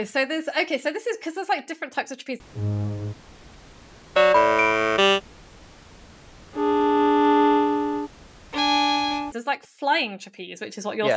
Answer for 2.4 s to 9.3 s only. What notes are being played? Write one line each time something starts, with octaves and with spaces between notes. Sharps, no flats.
G#2
F#3 D5
A2 B5
D7
G3
D4 G#4
D4 G#5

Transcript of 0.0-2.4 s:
So there's okay. So this is because there's like different types of trapeze.